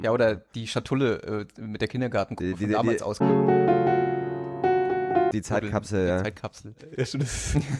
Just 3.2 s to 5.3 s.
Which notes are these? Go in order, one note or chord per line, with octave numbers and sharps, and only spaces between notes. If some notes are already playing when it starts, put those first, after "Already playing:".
Already playing: C#3 F#3 A3 C#4 A4
G#4
F#4
F4
F#4
F#4
F#4
F#4
F4